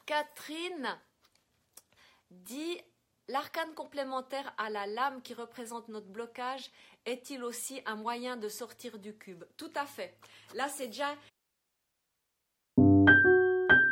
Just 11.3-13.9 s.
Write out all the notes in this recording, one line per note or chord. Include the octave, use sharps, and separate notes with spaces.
G2
G6
F#4
G6